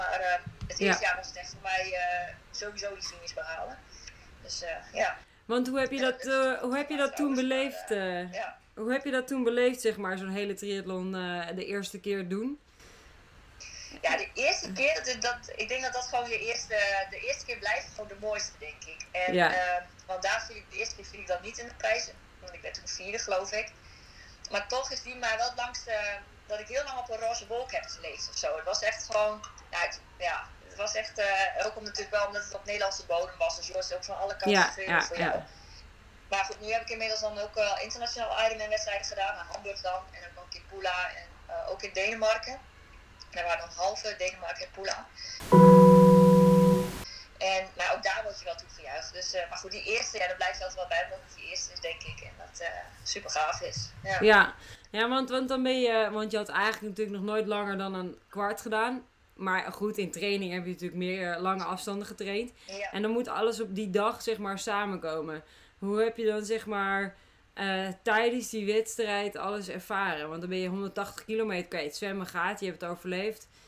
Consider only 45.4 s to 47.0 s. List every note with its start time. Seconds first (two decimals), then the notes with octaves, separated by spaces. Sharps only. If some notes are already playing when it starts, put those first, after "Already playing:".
45.52 E3 F#3 F#4 B4 B5